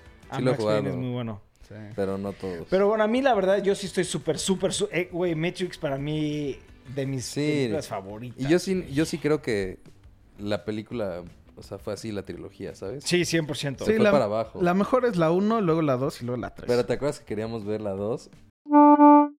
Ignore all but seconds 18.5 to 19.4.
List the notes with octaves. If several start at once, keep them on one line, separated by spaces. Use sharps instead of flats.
D4
D4